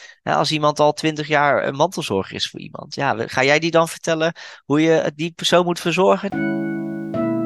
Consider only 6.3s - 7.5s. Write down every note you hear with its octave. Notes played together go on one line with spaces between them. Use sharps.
D#3 G#3 C#4 E4 F#5
B2 A#3 E4 E5